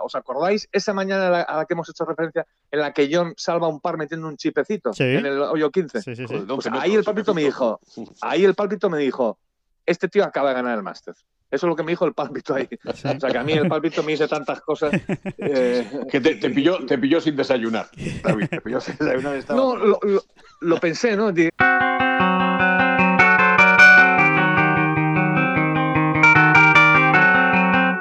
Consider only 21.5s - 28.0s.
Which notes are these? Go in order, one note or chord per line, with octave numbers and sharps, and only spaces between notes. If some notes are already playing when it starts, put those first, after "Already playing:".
C4 F#4
C4
C4
F#3
C4
F#3
C4
F#3
F#3 F#4 A4
F#3 A4 C5
F#3 A#4 D5
F#3 D5 F#5
C4 F#4 A4
D#3 G4
F#3 F#4
D#3 G4
D#3
D#3
F#3
C4
D#3
C4
D#3
D#3
A#4
D#3 F#4 A4
D#3 G4 A#4
D#3 A#4 D5
C4 G4
F#3 F#4 A4
C4
F#3
C4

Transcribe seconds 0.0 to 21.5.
¿Os acordáis esa mañana a la, que hemos hecho referencia en la que John salva un par metiendo un chipecito en el hoyo 15? Sí, sí, pues ahí el pálpito me dijo. Ahí el pálpito me dijo. Este tío acaba de ganar el Masters. Eso es lo que me dijo el pálpito ahí. O sea, que a mí el pálpito me dice tantas cosas. eh, Que te, te pilló, te pilló sin desayunar, David. Te pilló sin desayunar. estaba- No, lo, lo- lo pensé, ¿no?